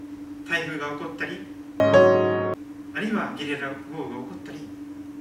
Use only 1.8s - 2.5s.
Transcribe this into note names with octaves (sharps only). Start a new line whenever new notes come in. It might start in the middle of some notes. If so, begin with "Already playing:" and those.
Already playing: G#2 C#4 D#5
F#3 C#5